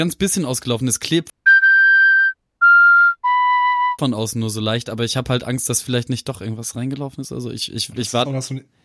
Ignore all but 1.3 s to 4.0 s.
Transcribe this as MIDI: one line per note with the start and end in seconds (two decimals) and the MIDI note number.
1.46 1.61 91
1.62 2.28 91
2.62 3.09 89
3.24 3.92 83